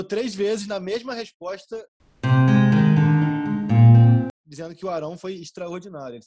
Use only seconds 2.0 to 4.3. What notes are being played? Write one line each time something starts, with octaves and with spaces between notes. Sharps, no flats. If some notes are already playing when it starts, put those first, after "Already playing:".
C3
G#3
D#3
D3
D#4
G#3
A#2
C4